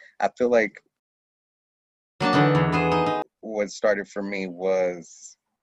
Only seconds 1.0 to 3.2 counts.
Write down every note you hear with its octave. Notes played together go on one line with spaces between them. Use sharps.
F#3 A#3 D4 A5
D3 E3 D4 D#4
E2
B3 G#4 C5
D#4
D#4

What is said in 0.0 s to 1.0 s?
i feel like